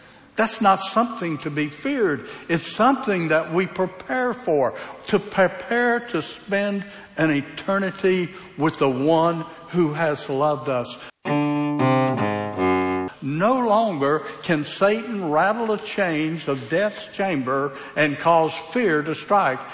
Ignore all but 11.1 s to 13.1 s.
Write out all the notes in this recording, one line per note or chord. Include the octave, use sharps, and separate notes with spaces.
D3
C3
G#2
F#2